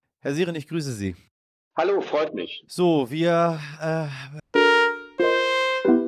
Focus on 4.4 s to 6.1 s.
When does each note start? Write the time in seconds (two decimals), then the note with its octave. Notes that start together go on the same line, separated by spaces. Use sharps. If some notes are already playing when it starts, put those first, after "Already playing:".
4.55 D4 F#4 A4 A#4
5.20 F4 A#4 C5 D#5
5.85 B3 E4 G4 B4